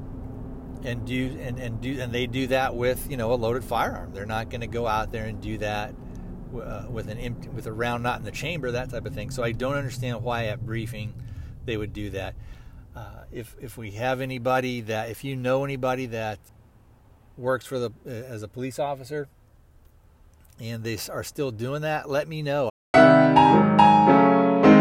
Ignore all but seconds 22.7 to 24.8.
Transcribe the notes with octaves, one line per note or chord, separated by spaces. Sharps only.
C3 D#3 G3 E5 F#5
G#5 A#5
G#2 D#3 F#3
G#5 A#5
C#3 F#3 A3 C#4
D#3 G#3 C4 D#4